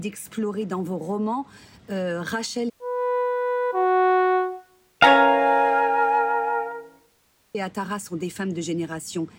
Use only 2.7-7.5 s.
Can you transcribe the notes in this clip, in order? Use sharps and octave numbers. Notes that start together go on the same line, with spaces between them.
B4
F#4
E3 C#4 A#4 C#5 F5 G#5 A#5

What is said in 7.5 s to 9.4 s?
et Atara sont des femmes de génération